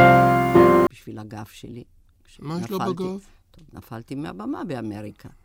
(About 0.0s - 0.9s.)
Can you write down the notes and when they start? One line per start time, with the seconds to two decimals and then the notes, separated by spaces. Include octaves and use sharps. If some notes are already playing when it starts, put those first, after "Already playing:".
Already playing: C2 C3 F3 C4 F4 F5
0.54 C2 C3 F3 C4 F4